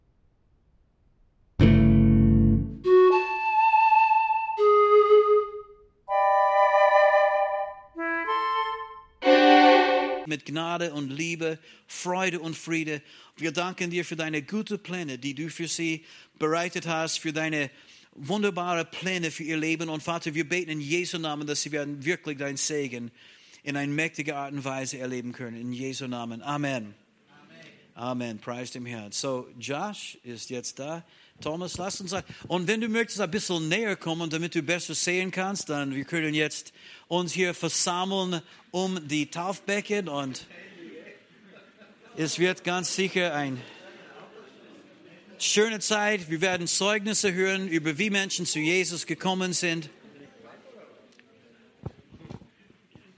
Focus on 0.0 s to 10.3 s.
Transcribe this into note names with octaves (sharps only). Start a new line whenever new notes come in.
G1 C#3 E3 A3
F#4
A5
G#4
D5 D#5 G5 B5
E4
A4 C6
D4 F#4 G4 C5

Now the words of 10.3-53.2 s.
mit Gnade und Liebe, Freude und Friede. Wir danken dir für deine guten Pläne, die du für sie bereitet hast, für deine wunderbare Pläne für ihr Leben. Und Vater, wir beten in Jesu Namen, dass sie werden wirklich dein Segen in eine mächtige Art und Weise erleben können. In Jesu Namen. Amen. Amen. Preis dem Herrn. So, Josh ist jetzt da. Thomas, lass uns sagen. Und wenn du möchtest ein bisschen näher kommen, damit du besser sehen kannst, dann wir können jetzt uns hier versammeln um die Taufbecken und es wird ganz sicher eine schöne Zeit. Wir werden Zeugnisse hören über wie Menschen zu Jesus gekommen sind.